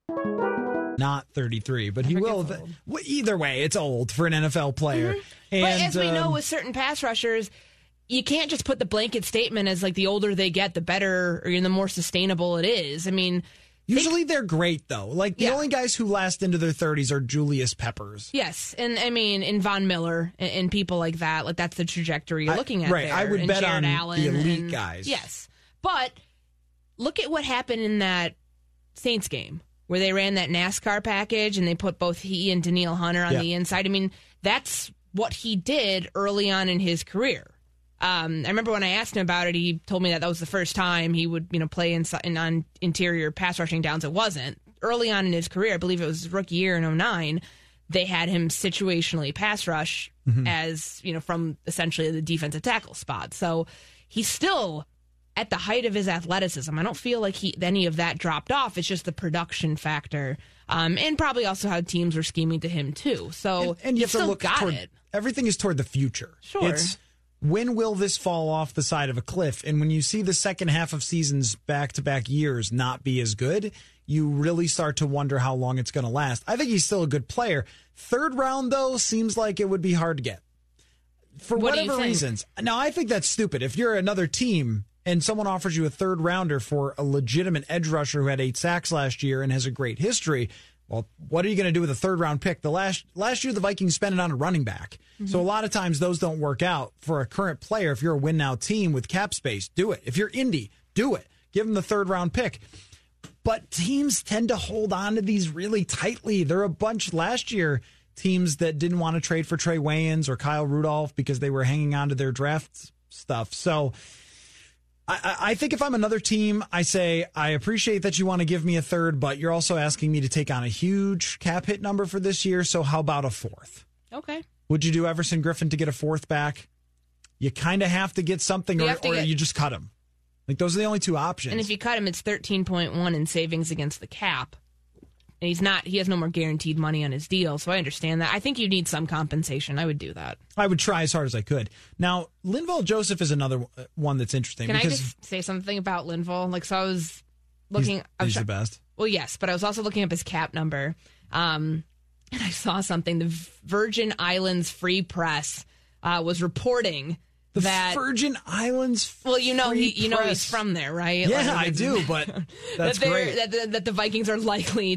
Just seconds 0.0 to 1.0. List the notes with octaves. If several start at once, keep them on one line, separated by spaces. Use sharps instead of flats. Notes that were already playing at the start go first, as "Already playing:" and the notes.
E4
C#5
G#3
A#4
G4 B4
B3
B4
E4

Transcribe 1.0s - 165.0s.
not 33, but he will. well, either way, it's old for an NFL player. And, Mm-hmm. but as we know um, with certain pass rushers, you can't just put the blanket statement as like the older they get, the better or the more sustainable it is. I mean, Usually they're great though. Like the Yeah. only guys who last into their 30s are Julius Peppers. Yes, and I mean, in Von Miller and, and people like that, like that's the trajectory you're looking at. right, there. I would and bet Jared on Allen the elite and- guys. Yes, but look at what happened in that Saints game where they ran that NASCAR package and they put both he and Danielle Hunter on Yeah. the inside. I mean, that's what he did early on in his career. Um, I remember when I asked him about it, he told me that that was the first time he would, you know, play in, in on interior pass rushing downs. It wasn't early on in his career. I believe it was his rookie year in 09. They had him situationally pass rush as you know from essentially the defensive tackle spot. So he's still at the height of his athleticism. I don't feel like he any of that dropped off. It's just the production factor, um, and probably also how teams were scheming to him too. So and, and you have to look got toward it. everything is toward the future. Sure. It's when will this fall off the side of a cliff? And when you see the second half of seasons back to back years not be as good, you really start to wonder how long it's going to last. I think he's still a good player. Third round though seems like it would be hard to get for What whatever reasons. Now I think that's stupid. If you're another team and someone offers you a third rounder for a legitimate edge rusher who had eight sacks last year and has a great history, well, what are you going to do with a third round pick? The last last year the Vikings spent it on a running back. Mm-hmm. So a lot of times those don't work out for a current player. If you're a win now team with cap space, do it. If you're Indy, do it. Give them the third round pick. But teams tend to hold on to these really tightly. There are a bunch last year teams that didn't want to trade for Trae Waynes or Kyle Rudolph because they were hanging on to their draft stuff. So I, I think if I'm another team, I say I appreciate that you want to give me a third, but you're also asking me to take on a huge cap hit number for this year. So how about a fourth? Okay. Would you do Everson Griffen to get a fourth back? You kind of have to get something, You or, or get- you just cut him. Like those are the only two options. And if you cut him, it's thirteen point one in savings against the cap. He's not. He has no more guaranteed money on his deal. So I understand that. I think you need some compensation. I would do that. I would try as hard as I could. Now, Linval Joseph is another one that's interesting Can I just say something about linval Like, so I was looking. he's, I was he's the best. Well, yes, but I was also looking up his cap number. Um, and I saw something. The Virgin Islands Free Press uh, was reporting The that. Virgin Islands. well, you know, he, you know, he's from there, right? Yeah, Like, I do, but that's that, great. that, that, that the Vikings are likely